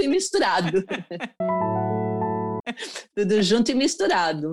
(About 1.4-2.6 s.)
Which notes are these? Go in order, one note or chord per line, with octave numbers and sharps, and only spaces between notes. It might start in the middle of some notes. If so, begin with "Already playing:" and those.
Already playing: F#3 E5
B5
A2 A5
F#5
A3
A2 A5